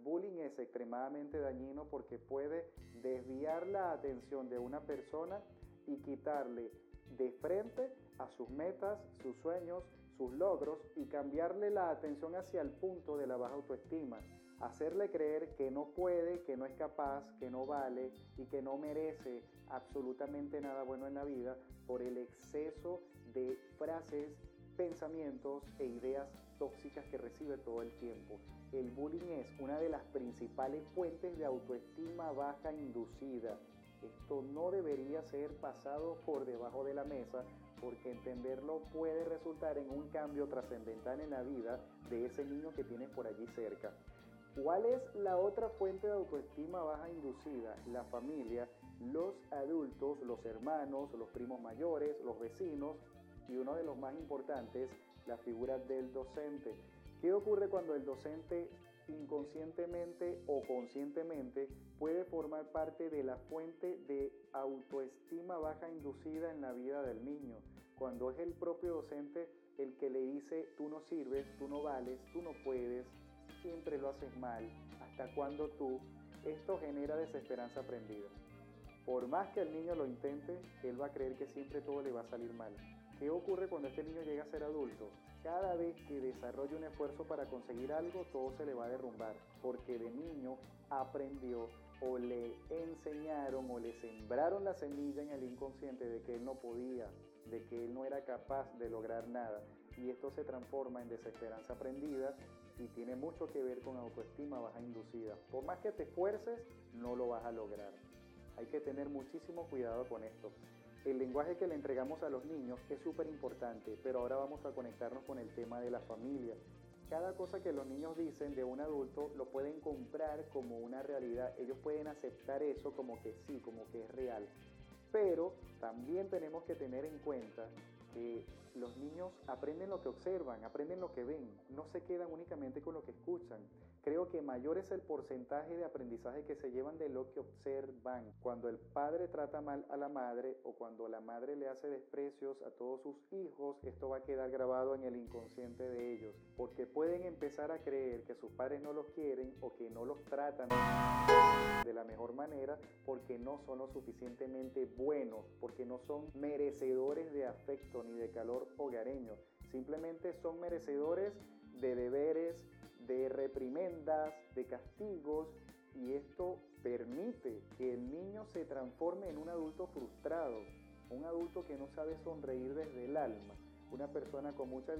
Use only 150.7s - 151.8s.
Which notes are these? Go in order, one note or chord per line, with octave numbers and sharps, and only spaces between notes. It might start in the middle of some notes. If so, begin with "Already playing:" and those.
Already playing: C#2 B2 B4 D#5
G#4 B4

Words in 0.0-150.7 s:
bullying es extremadamente dañino porque puede desviar la atención de una persona y quitarle de frente a sus metas, sus sueños, sus logros y cambiarle la atención hacia el punto de la baja autoestima hacerle creer que no puede, que no es capaz, que no vale y que no merece absolutamente nada bueno en la vida por el exceso de frases, pensamientos e ideas tóxicas que recibe todo el tiempo. El bullying es una de las principales fuentes de autoestima baja inducida. Esto no debería ser pasado por debajo de la mesa porque entenderlo puede resultar en un cambio trascendental en la vida de ese niño que tienes por allí cerca. ¿Cuál es la otra fuente de autoestima baja inducida? La familia, los adultos, los hermanos, los primos mayores, los vecinos y uno de los más importantes, la figura del docente. ¿Qué ocurre cuando el docente inconscientemente o conscientemente puede formar parte de la fuente de autoestima baja inducida en la vida del niño? Cuando es el propio docente el que le dice, tú no sirves, tú no vales, tú no puedes, siempre lo haces mal, hasta cuando tú, esto genera desesperanza aprendida. Por más que el niño lo intente, él va a creer que siempre todo le va a salir mal. ¿Qué ocurre cuando este niño llega a ser adulto? Cada vez que desarrolla un esfuerzo para conseguir algo, todo se le va a derrumbar, porque de niño aprendió o le enseñaron o le sembraron la semilla en el inconsciente de que él no podía, de que él no era capaz de lograr nada. Y esto se transforma en desesperanza aprendida y tiene mucho que ver con autoestima baja inducida. Por más que te esfuerces, no lo vas a lograr. Hay que tener muchísimo cuidado con esto. El lenguaje que le entregamos a los niños es súper importante, pero ahora vamos a conectarnos con el tema de la familia. Cada cosa que los niños dicen de un adulto lo pueden comprar como una realidad. Ellos pueden aceptar eso como que sí, como que es real. Pero también tenemos que tener en cuenta los niños aprenden lo que observan, aprenden lo que ven, no se quedan únicamente con lo que escuchan. Creo que mayor es el porcentaje de aprendizaje que se llevan de lo que observan. Cuando el padre trata mal a la madre o cuando la madre le hace desprecios a todos sus hijos, esto va a quedar grabado en el inconsciente de ellos, porque pueden empezar a creer que sus padres no los quieren o que no los tratan